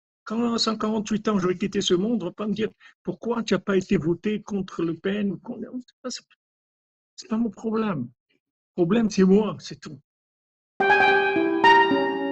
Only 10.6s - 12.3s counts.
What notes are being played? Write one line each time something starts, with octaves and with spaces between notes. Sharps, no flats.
G4 G5
G#5
G5
G4
E4
G4 A#5
C#4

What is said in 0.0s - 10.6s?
Quand à 148 ans, j'aurais quitté ce monde, on va pas me dire pourquoi tu n'as pas été voté contre Le Pen. C'est pas mon problème. Le problème, c'est moi, c'est tout.